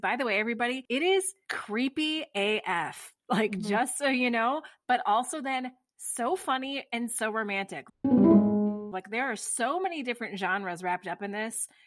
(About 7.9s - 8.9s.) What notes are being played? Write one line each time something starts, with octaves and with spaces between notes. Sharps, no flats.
C#4
B3
G3
E4
G#3